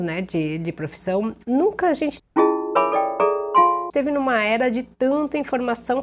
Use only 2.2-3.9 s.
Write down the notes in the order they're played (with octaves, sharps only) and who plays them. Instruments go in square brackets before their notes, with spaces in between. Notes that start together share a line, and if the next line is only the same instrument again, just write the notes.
[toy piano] C#4 E4 F4 G#4 D#5 A5
A#4 C#5 E5 G#5 B5 D6
A4 D5 D#5 G5
G#4 A4 D5 E5 A#5
F4 F5 G#5 C6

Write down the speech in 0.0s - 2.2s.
né, de, de profissão, nunca a gente